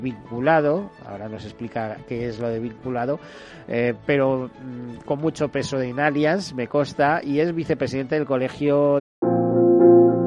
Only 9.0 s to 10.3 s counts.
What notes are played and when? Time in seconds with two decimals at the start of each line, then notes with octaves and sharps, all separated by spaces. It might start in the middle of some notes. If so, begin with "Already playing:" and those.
9.22 A#2 F3 C4 F4
9.51 A#2 F3 C4 F4
9.79 A#2 F3 C4 F4
10.08 F3 C4 F4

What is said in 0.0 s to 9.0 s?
vinculado, ahora nos explica qué es lo de vinculado, eh, pero mm, con mucho peso en Allianz, me consta, y es vicepresidente del Colegio